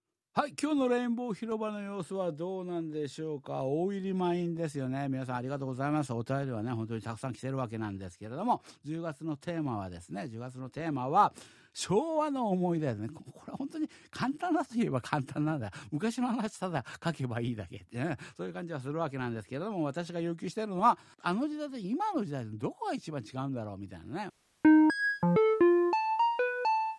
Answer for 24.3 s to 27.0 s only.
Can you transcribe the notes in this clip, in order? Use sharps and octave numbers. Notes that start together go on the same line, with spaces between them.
D#4
G#6
F3
A4
F4
A5
A#5
B4
A5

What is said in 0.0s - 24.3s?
はい、今日のレインボー広場の様子はどうなんでしょうか？大入り満員ですよね。皆さんありがとうございます。お便りはね、本当にたくさん来てるわけなんですけれども、10月のテーマはですね、10月のテーマは、昭和の思い出ですね。これは本当に簡単だと言えば 簡単なんだ。昔の話ただ書けばいいだけってね。そういう感じはするわけなんですけれども、私が要求してるのは、あの時代と今の時代とどこが一番違うんだろうみたいなね。